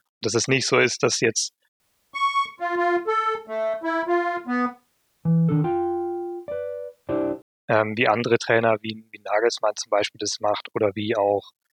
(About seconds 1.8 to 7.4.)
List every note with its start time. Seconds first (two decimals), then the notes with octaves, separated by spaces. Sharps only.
2.14 C#6
2.60 F4
2.76 F4
3.07 A4
3.47 A3
3.83 E4
4.07 F4
4.47 B3
5.25 E3
5.49 D#3 D4 A4
5.64 F4 G5
6.48 B4 D5
7.09 D4 E4 G4 C5 D5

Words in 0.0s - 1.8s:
Und dass es nicht so ist, dass jetzt